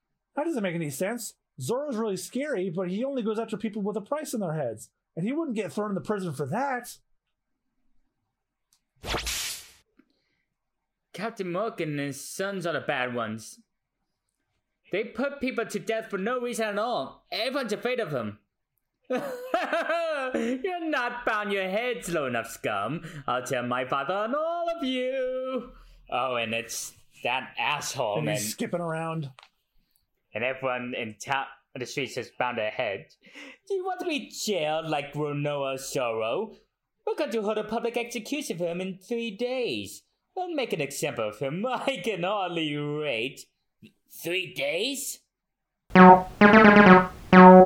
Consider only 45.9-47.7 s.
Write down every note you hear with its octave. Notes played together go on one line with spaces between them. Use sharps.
F#3
G#3
A3
G#3
G#3
F#3
F#3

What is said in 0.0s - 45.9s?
That doesn't make any sense. Zoro's really scary, but he only goes after people with a price on their heads. And he wouldn't get thrown in the prison for that. Captain Morgan and his sons are the bad ones. They put people to death for no reason at all. Everyone's afraid of him. You're not bound your heads low enough, scum. I'll tell my father on all of you. Oh, and it's that asshole, And man. he's skipping around. And everyone in town, the streets has bound their heads. Do you want to be jailed like Roronoa Zoro? We're going to hold a public execution for him in three days. We'll make an example of him. I can hardly wait. Three days?